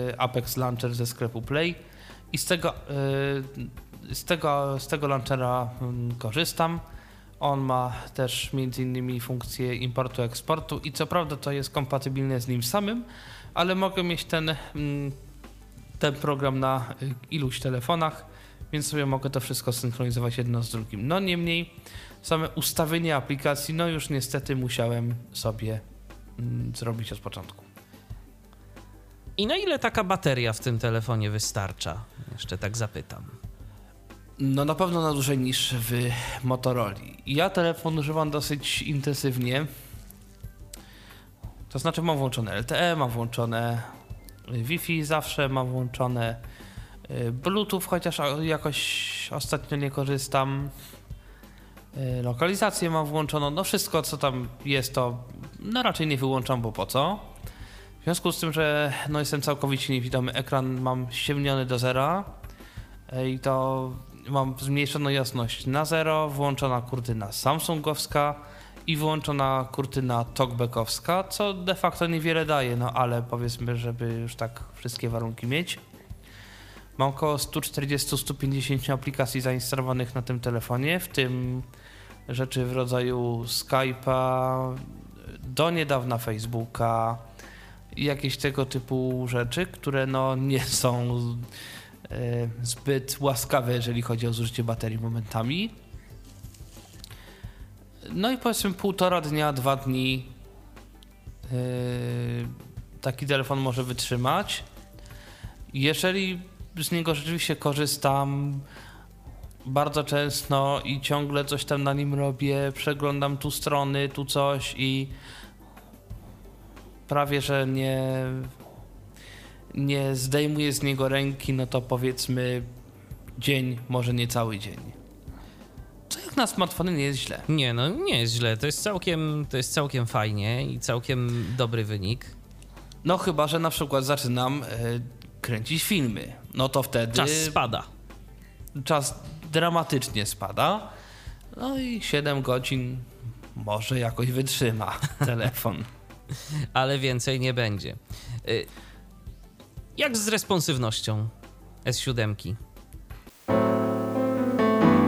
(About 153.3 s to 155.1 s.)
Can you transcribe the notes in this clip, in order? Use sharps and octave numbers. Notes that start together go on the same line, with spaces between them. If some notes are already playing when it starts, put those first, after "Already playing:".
A2 F#3 A3 C4
C4
B3
A3
G2 E3 A3 B3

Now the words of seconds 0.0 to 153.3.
Apex Launcher ze sklepu Play i z tego, e, z tego, z tego launchera mm, korzystam. On ma też między innymi funkcję importu, eksportu i co prawda to jest kompatybilne z nim samym, ale mogę mieć ten, mm, ten program na iluś telefonach, więc sobie mogę to wszystko synchronizować jedno z drugim. No niemniej same ustawienie aplikacji, no już niestety musiałem sobie mm, zrobić od początku. I na ile taka bateria w tym telefonie wystarcza? Jeszcze tak zapytam. No na pewno na dłużej niż w Motorola. Ja telefon używam dosyć intensywnie. To znaczy mam włączone LTE, mam włączone Wi-Fi zawsze, mam włączone y, Bluetooth, chociaż jakoś ostatnio nie korzystam. Y, lokalizację mam włączoną, no wszystko co tam jest to no raczej nie wyłączam, bo po co. W związku z tym, że no jestem całkowicie niewidomy, ekran mam ściemniony do zera y, i to mam zmniejszoną jasność na zero, włączona kurtyna samsungowska i włączona kurtyna talkbackowska, co de facto niewiele daje, no ale powiedzmy, żeby już tak wszystkie warunki mieć. Mam około 140-150 aplikacji zainstalowanych na tym telefonie, w tym rzeczy w rodzaju Skype'a, do niedawna Facebooka jakieś tego typu rzeczy, które no nie są e, zbyt łaskawe, jeżeli chodzi o zużycie baterii momentami. No i powiedzmy półtora dnia, dwa dni e, taki telefon może wytrzymać. Jeżeli z niego rzeczywiście korzystam, bardzo często i ciągle coś tam na nim robię, przeglądam tu strony, tu coś i prawie, że nie, nie zdejmuję z niego ręki, no to powiedzmy dzień, może nie cały dzień. Co jak na smartfony nie jest źle. Nie, no nie jest źle. To jest całkiem, to jest całkiem fajnie i całkiem dobry wynik. No chyba, że na przykład zaczynam y, kręcić filmy. No to wtedy... Czas spada. Czas dramatycznie spada. No i 7 godzin może jakoś wytrzyma telefon. Ale więcej nie będzie. Y, jak z responsywnością S7?